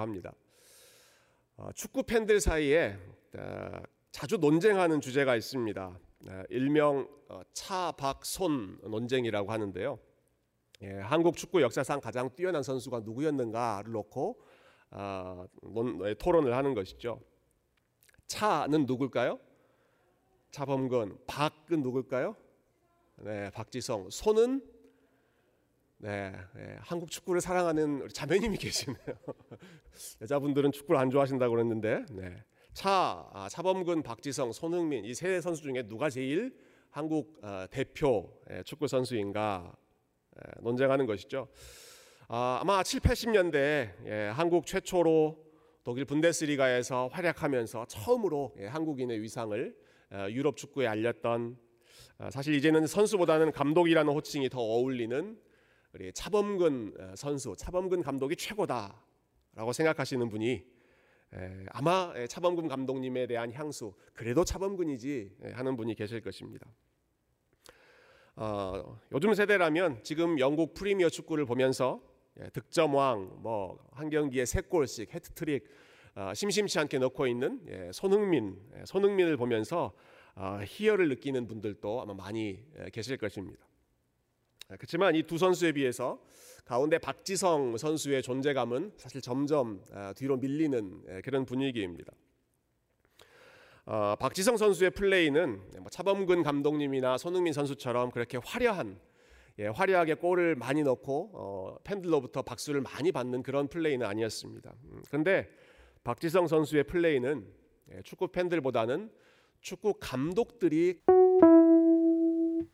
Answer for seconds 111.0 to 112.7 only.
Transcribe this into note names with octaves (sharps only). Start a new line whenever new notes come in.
F#4
E4